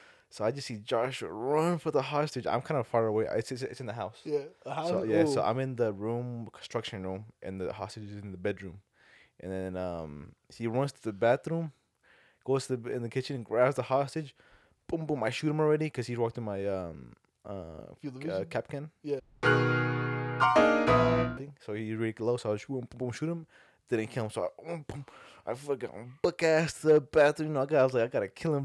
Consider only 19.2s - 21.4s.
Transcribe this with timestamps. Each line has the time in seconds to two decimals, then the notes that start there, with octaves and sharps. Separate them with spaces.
19.43 B2 D#3 G#4 F6 F#6
20.40 F#5 A#5 C6 D6 F6
20.56 A#3 D4 D#4 G#4 D#5
20.87 A#1 E3 B3 E4 D#6